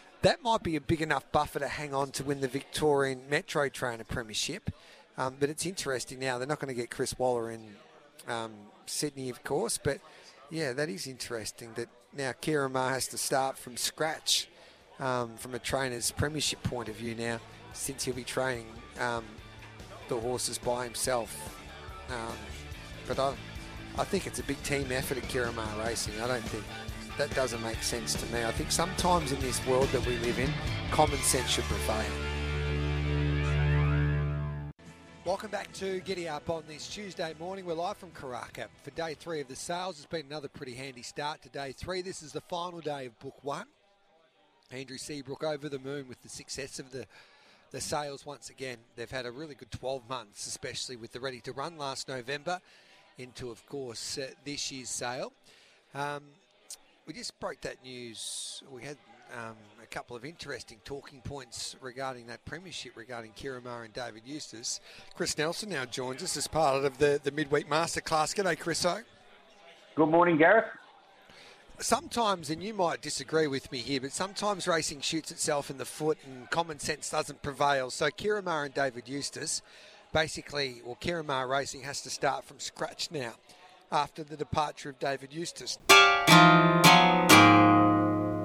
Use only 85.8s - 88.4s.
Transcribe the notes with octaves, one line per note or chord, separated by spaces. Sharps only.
G4 C#5 D5 F5 G#5 A5
E3 F3 D#4 F4
F3 F#3 B3 C#5 G#5 C6
G#2 G#3 A#3 G#4 G5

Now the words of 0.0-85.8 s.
that might be a big enough buffer to hang on to win the Victorian Metro Trainer Premiership. Um, but it's interesting now. They're not going to get Chris Waller in um, Sydney, of course. But yeah, that is interesting that now Ciaron Maher has to start from scratch um, from a trainer's premiership point of view now, since he'll be training um, the horses by himself. Um, but I, I think it's a big team effort at Ciaron Maher Racing. I don't think that doesn't make sense to me. I think sometimes in this world that we live in, common sense should prevail. Welcome back to Giddy Up on this Tuesday morning. We're live from Karaka for day three of the sales. It's been another pretty handy start to day three. This is the final day of book one. Andrew Seabrook over the moon with the success of the the sales once again. They've had a really good 12 months, especially with the Ready to Run last November into, of course, uh, this year's sale. Um, we just broke that news. We had um, a couple of interesting talking points regarding that premiership, regarding Ciaron Maher and David Eustace. Chris Nelson now joins us as part of the, the midweek masterclass. G'day, Chriso. Good morning, Gareth. Sometimes, and you might disagree with me here, but sometimes racing shoots itself in the foot and common sense doesn't prevail. So Ciaron Maher and David Eustace, basically, well, Ciaron Maher Racing has to start from scratch now after the departure of David Eustace.